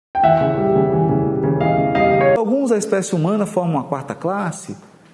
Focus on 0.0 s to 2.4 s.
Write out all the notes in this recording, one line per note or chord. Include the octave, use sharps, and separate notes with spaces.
G5
E3 E5 F#5
C#3
G3
C#3
E3
C#3
G3
C#3
E3 D#5 F5
C#3
G3 D#5 F5
C#3
C#5